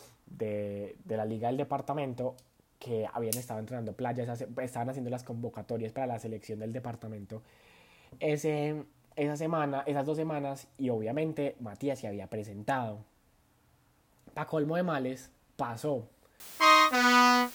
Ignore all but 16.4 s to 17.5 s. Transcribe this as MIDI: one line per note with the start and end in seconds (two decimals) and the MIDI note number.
16.61 16.86 63
16.61 16.86 75
16.61 16.86 84
16.61 16.86 85
16.61 16.86 87
16.92 17.42 59